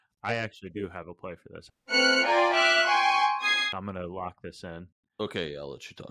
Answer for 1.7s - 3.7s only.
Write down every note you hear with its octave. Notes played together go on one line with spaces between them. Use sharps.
A3 C4 B4 F6 F#6 C#7
F4 D5 G5 G#5 A#5 C6
E5 D6 F6 F#6
G5 G#5 C6 C#6
D#6 G#6 C7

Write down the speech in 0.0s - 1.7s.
I actually do have a play for this.